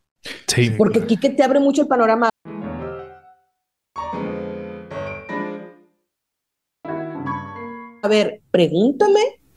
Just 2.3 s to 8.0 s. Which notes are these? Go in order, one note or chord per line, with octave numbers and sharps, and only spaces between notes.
E3 G#3 A3
E2 B2 D3 C#5 F5
G4 C5 D#5 E6 F6
F#5
D5 A#5 C#6
F2 D3 F3 G#3 B3
G1 C#5
D7
F3 G#3 D4 B5 A#6
D#3 E4 F#4 G#6
G2 C#3
B5 C#6 G#6
A#3 C7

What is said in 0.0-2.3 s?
Sí. Porque Quique te abre mucho el panorama.